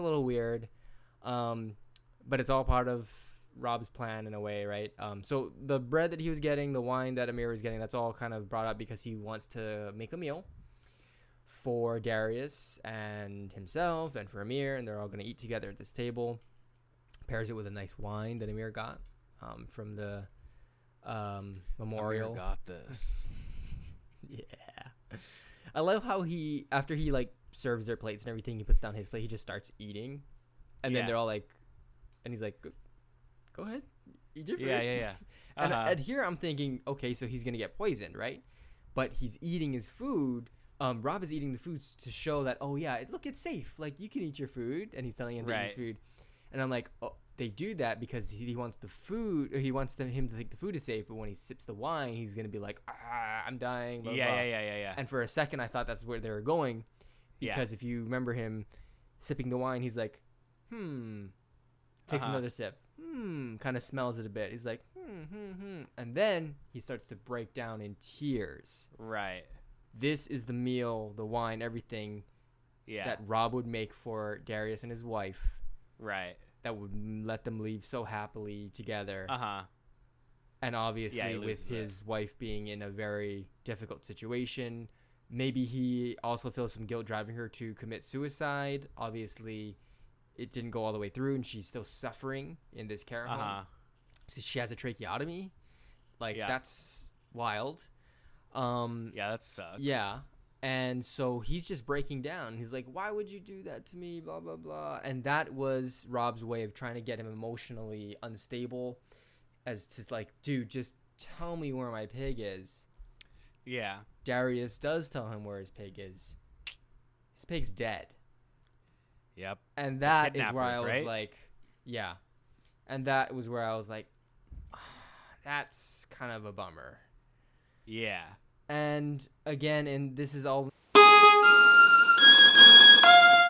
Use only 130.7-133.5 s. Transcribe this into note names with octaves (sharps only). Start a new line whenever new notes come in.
G#4
F6
G#6
G#6
F5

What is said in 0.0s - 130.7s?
a little weird. Um, but it's all part of Rob's plan in a way, right? Um, so the bread that he was getting, the wine that Amir was getting, that's all kind of brought up because he wants to make a meal for Darius and himself and for Amir, and they're all going to eat together at this table. Pairs it with a nice wine that Amir got um, from the um, memorial. Amir got this Yeah. I love how he after he like serves their plates and everything, he puts down his plate, he just starts eating. And then they're all like and he's like, "Go- ahead. Eat your food. yeah yeah yeah And, uh-huh. and here I'm thinking, okay, so he's gonna get poisoned, right? But he's eating his food. Um, Rob is eating the foods to show that, oh yeah, look, it's safe. Like you can eat your food, and he's telling him to eat his food. And I'm like, oh, they do that because he, wants the food, or he wants to, him to think the food is safe. But when he sips the wine, he's gonna be like, ah, I'm dying. Blah, yeah, blah. yeah yeah yeah yeah And for a second, I thought that's where they were going, Yeah. because if you remember him sipping the wine, he's like, hmm, takes Uh-huh. another sip, hmm, kind of smells it a bit. He's like, hmm, hmm, hmm, and then he starts to break down in tears. right This is the meal, the wine, everything yeah that Rob would make for Darius and his wife right that would let them leave so happily together. uh-huh. And obviously Yeah, with it. his wife being in a very difficult situation maybe he also feels some guilt driving her to commit suicide. Obviously it didn't go all the way through and she's still suffering in this care home. Uh-huh. So she has a tracheotomy. Like Yeah. that's wild. Um yeah that sucks. yeah and so he's just breaking down. He's like why would you do that to me? Blah blah blah. And that was rob's way of trying to get him emotionally unstable as to like dude just tell me where my pig is. Yeah. Darius does tell him where his pig is. His pig's dead. Yep. And that is where i was right? like yeah. And that was where i was like that's kind of a bummer. Yeah And again, and this is all